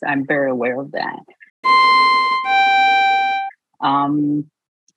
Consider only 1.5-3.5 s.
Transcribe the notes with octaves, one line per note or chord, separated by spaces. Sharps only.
C6
G5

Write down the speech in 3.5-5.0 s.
Um,